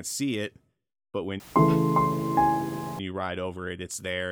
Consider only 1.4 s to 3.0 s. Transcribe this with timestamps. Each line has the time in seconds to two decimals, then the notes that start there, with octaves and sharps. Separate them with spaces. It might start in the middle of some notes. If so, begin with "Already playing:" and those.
1.56 C#3 E3 A3 C6
1.96 C6
2.37 G#5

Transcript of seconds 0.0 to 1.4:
see it, but when